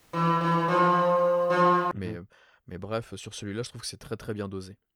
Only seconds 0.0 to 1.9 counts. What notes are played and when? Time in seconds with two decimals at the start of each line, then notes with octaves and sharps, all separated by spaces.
0.13 E3
0.41 E3
0.68 F3
1.50 F3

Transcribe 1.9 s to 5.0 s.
Mhm. Mais, euh, mais bref, sur celui-là, je trouve que c'est très très bien dosé.